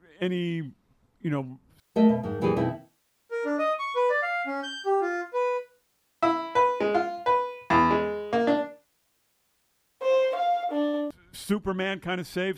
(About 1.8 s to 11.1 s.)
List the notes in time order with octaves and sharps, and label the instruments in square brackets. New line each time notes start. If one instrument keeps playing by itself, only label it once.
[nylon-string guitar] A3 A#4 D#5 E5
B2
G#2 D#3
A#2 E3 D4 E4 G4 G#4
B2 D#3 C4 E4
[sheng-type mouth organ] A#4
D4
D#5
C#6
B4
D5
F5
C#4
G6
G4
F4
B4
[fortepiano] E4
B4
G#3
F4
B4
E2
G#3
A#3
D4
[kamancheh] C5
F5
D4